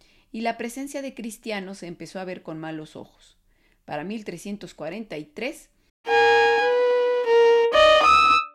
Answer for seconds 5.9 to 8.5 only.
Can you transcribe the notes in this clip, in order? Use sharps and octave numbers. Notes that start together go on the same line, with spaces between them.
A#4 G#5
B4
A#4
D5 D#5
D#6 E6